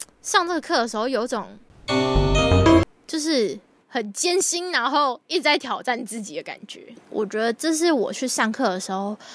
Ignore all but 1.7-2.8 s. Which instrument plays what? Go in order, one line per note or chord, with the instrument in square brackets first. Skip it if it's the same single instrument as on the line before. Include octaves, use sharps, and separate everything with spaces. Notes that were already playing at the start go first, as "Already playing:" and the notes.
[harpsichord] C3 D4 C#6
[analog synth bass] G1
[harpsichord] A#3 D#5
[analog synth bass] F#2
[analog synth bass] E4 [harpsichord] C5 C#5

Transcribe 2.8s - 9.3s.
就是很艰辛，然后一直在挑战自己的感觉。我觉得这是我去上课的时候